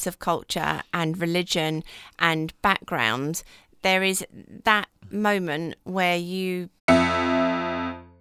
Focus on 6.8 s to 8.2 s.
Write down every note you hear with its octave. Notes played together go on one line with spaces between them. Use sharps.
F2 E5 C#7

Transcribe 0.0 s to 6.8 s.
of culture and religion and background there is that moment where you